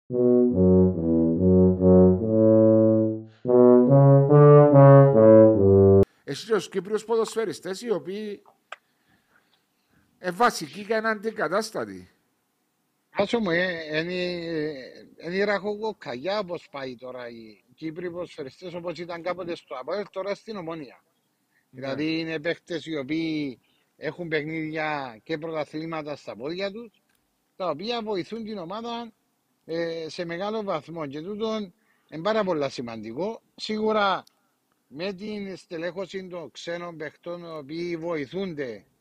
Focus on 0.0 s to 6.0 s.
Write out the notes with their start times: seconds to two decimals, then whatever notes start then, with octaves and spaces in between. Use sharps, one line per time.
0.11 B2
0.52 F#2
0.94 E2
1.36 F#2
1.78 F#2
2.20 A2
3.46 B2
3.87 C#3
4.29 D3
4.71 C#3
5.13 A2
5.55 G2